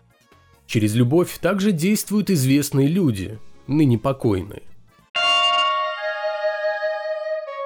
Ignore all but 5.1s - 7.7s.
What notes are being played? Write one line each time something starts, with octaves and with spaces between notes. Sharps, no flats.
D#5 F5 C#6
G#5
C#5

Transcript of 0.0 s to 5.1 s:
Через любовь также действуют известные люди, ныне покойные.